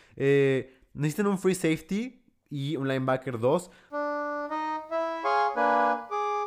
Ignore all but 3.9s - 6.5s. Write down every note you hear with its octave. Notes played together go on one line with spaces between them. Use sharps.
D4
D#4 D#5
E4 E5
G#4 C#5 F5 G#5 C6 C#6
A#3 D4 B4 G#5
G#4 D6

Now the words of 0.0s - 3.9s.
Eh, necesitan un free safety y un linebacker 2.